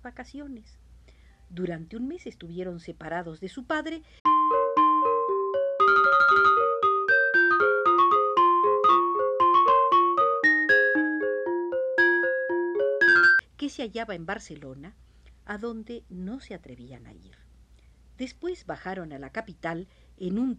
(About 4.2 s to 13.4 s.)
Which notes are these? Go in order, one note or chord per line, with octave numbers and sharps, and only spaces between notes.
D#4 C6
A#4 C#5
D#4 C6
A#4 C#5
G4
C#5
G4 D#6
F6
D#6
C#5 F6
D#6
F6
G4 D#6
F6
D#6
A#4 C#5
G4 D#6
A#4 C#5 G6
F4 G6
D#6
G#4 C5 F6
F4 D#6
C#6
G#4 C5 D#6
F4 C6
G#4 C5
D#6
F4 C#6
G#4 C5
F4 C6
C#6
A#4 C#5 C6
F4 C#6
A#4 C#5 D#6
D#4 A#6
G#4 C5 G#6
D#4
G#4 C5
F4
C5
F4 G#6
C5
F4
G#4 C#5
F4 G#6
G6
F6
G6